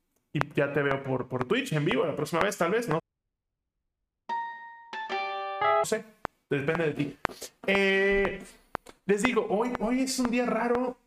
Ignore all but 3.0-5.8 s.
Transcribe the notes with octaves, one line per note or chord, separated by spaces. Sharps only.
A#5
A5
G4 D5
G#4 E5